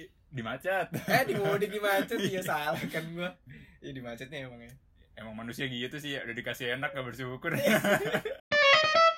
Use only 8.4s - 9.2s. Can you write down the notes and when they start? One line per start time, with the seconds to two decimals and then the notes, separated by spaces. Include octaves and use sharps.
8.52 D5
8.62 C#5
8.73 D#5
8.84 D#5
8.96 E5